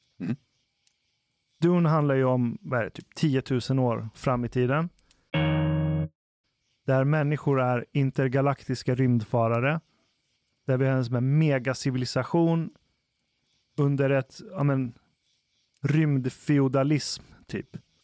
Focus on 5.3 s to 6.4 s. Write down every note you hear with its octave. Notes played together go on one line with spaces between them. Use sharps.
F2 D#3 D#4 C#5